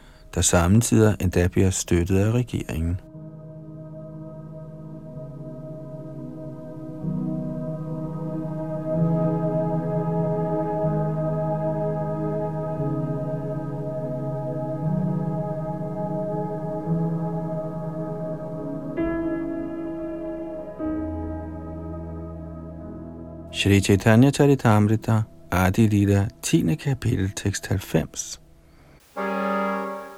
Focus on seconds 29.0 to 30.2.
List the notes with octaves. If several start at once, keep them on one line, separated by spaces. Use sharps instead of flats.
G3 C#4 G#4 A#4 C#5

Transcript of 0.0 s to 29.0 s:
der samtidig endda bliver støttet af regeringen. Shri Chaitanya Charitamrita, Adi Lila, 10. kapitel, tekst 90.